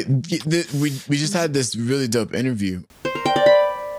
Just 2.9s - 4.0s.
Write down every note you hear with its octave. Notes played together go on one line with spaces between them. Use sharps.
C5
A#4
G5
D5
B5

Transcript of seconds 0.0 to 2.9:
we we just had this really dope interview,